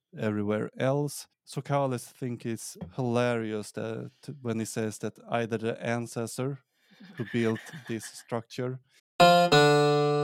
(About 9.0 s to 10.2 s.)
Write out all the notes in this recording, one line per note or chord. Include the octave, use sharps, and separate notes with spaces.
F3 F4
D3 D4